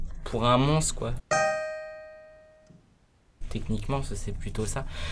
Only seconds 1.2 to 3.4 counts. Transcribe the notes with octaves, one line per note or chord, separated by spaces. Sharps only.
D#5 G5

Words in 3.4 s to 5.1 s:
Techniquement, c'est plutôt ça.